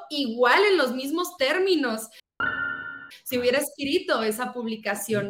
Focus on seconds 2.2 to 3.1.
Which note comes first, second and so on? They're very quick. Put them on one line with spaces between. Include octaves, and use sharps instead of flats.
F6 F#6 A6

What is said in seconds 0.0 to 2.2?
igual en los mismos términos,